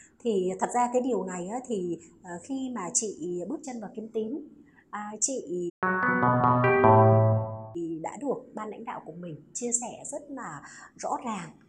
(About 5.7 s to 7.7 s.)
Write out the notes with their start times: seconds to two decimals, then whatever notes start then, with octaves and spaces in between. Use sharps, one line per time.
5.83 F#3
6.03 B3
6.23 B2
6.44 B2
6.64 G4
6.84 A2